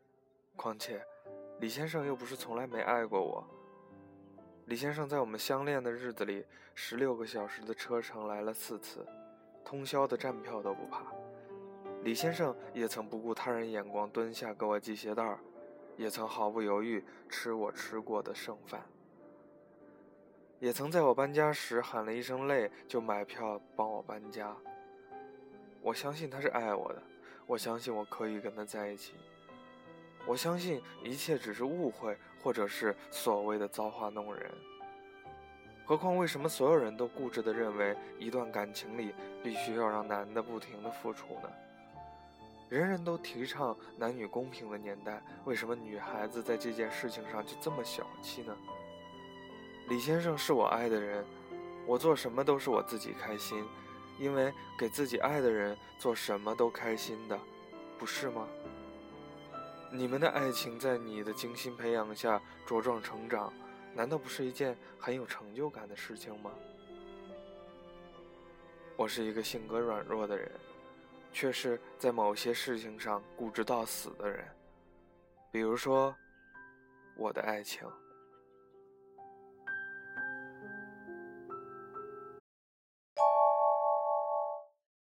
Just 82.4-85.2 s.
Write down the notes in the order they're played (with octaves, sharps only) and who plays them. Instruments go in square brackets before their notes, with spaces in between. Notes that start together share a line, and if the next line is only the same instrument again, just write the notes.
[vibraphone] D5 E5 G#5 A5 C#6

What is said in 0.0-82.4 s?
况且，李先生又不是从来没爱过我。李先生在我们相恋的日子里，十六个小时的车程来了四次，通宵的站票都不怕。李先生也曾不顾他人眼光蹲下给我系鞋带儿，也曾毫不犹豫吃我吃过的剩饭，也曾在我搬家时喊了一声累就买票帮我搬家。我相信他是爱我的，我相信我可以跟他在一起，我相信一切只是误会，或者是所谓的造化弄人。何况，为什么所有人都固执地认为，一段感情里必须要让男的不停地付出呢？人人都提倡男女公平的年代，为什么女孩子在这件事情上就这么小气呢？李先生是我爱的人，我做什么都是我自己开心。因为给自己爱的人做什么都开心的，不是吗？你们的爱情在你的精心培养下茁壮成长，难道不是一件很有成就感的事情吗？我是一个性格软弱的人，却是在某些事情上固执到死的人，比如说，我的爱情。